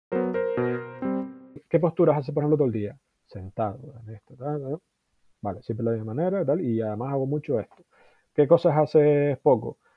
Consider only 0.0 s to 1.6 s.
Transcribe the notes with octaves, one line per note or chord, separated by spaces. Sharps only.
F#3 B3 A#4 C5
A#4 C5
B2
G3 C4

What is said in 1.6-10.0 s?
¿Qué posturas haces, por ejemplo, todo el día? Sentado, en esto, tal, Vale, siempre de la misma manera, tal, y además hago mucho esto. ¿Qué cosas haces poco?